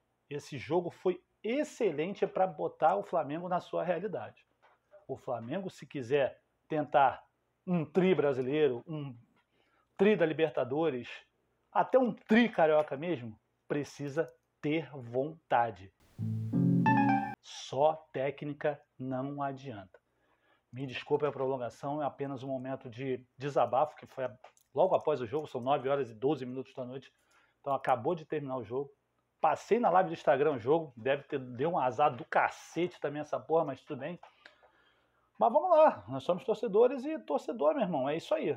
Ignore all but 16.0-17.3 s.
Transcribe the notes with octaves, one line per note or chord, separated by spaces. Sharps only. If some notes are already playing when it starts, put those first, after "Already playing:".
A2 E3 A3
C3 F3 A#3 C#4
B2 G#3 C#4 A5
G#5
G5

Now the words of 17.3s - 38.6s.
Só técnica não adianta. Me desculpe a prolongação, é apenas um momento de desabafo, que foi logo após o jogo, são 9 horas e 12 minutos da noite. Então acabou de terminar o jogo. Passei na live do Instagram o jogo, deve ter deu um azar do cacete também essa porra, mas tudo bem. Mas vamos lá, nós somos torcedores e torcedor, meu irmão, é isso aí.